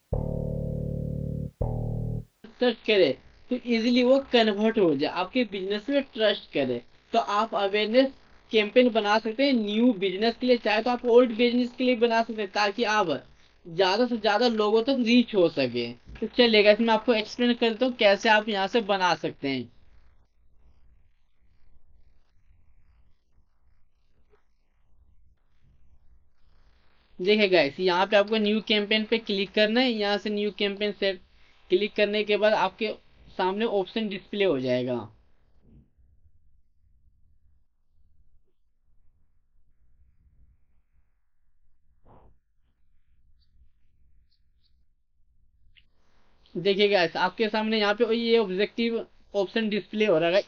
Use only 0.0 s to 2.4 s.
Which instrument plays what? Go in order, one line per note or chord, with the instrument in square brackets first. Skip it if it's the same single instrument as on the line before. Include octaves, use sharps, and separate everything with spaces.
[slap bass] D1
D#1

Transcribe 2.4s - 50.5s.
सर्च करे तो इजीली वो कन्वर्ट हो जाए। आपके बिज़नेस में ट्रस्ट करे। तो आप अवेयरनेस कैंपेन बना सकते हैं न्यू बिज़नेस के लिए, चाहे तो आप ओल्ड बिज़नेस के लिए बना सकते हैं, ताकि आप ज़्यादा से ज़्यादा लोगों तक रीच हो सके। तो चलेगा, इसमें आपको एक्सप्लेन कर हूँ कैसे आप यहाँ से बना सकते हैं। देखिए गाइस यहाँ पे आपको न्यू कैंपेन पे क्लिक करना है। यहाँ से न्यू कैंपेन सेट क्लिक करने के बाद आपके सामने ऑप्शन डिस्प्ले हो जाएगा। देखिएगा आपके सामने यहाँ पे ये ऑब्जेक्टिव ऑप्शन डिस्प्ले हो रहा है।